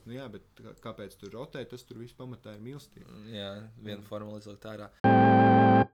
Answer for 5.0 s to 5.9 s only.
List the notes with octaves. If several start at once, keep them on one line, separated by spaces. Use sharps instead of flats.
A2 G3 C4 G5